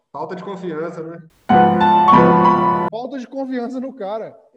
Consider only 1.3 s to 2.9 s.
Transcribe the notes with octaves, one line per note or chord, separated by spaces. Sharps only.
G#2 F3 B3 F#5
A5
C#6
G#2 F3 B3 B5
B5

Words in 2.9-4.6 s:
Falta de confiança no cara.